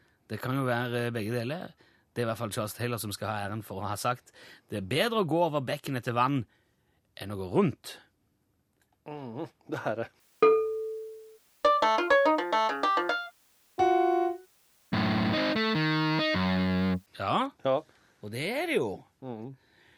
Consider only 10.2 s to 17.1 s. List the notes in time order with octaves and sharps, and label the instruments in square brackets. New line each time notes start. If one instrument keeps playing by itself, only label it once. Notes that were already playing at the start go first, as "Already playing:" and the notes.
[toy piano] A4
[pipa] D5
A3
F4
C#5
D#4
F3
A3
C#3
G4
F3
F5
[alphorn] F4 [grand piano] F#4
[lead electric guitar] F#2 A2
C4 D#4
A3
D#3
D#4
F#2